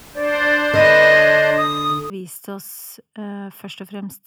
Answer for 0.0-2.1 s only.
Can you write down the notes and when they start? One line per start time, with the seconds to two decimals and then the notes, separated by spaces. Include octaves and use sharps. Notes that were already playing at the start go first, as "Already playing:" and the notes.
0.15 D4 C5 D5
0.73 D3 B4 D#5
1.10 C#5
1.58 D#6